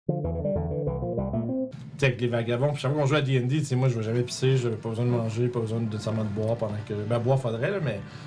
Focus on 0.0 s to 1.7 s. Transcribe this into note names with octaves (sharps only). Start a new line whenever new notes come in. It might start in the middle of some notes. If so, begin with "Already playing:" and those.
D3 F3
E2 E3
E3
D3
G3
E2 D3
D3 E3
C2 E3
A#2 F3
C2 G3
A#2 A3
C4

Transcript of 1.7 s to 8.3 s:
avec les vagabonds, puis chaque fois qu'on joue à DD, tu sais, moi, je vais jamais pisser, je pas besoin de manger, pas besoin de nécessairement de boire pendant que. Ben, boire faudrait, là, mais.